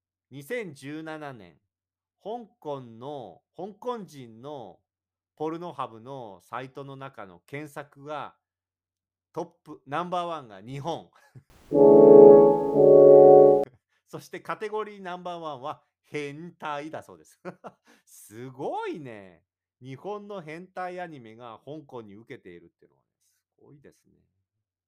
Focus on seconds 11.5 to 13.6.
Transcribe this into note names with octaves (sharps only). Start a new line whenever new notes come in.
E2 D3 A3 C#4 G#4
D3 G#3 C#4 F#4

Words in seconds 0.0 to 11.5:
2017年、香港の、香港人のポルノハブのサイトの中の検索がトップ、ナンバーワンが日本。